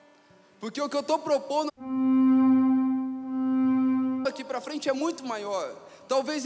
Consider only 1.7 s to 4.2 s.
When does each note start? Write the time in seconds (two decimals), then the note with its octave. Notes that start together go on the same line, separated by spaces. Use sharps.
1.81 C4
3.24 C4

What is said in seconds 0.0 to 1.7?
porque o que eu estou propondo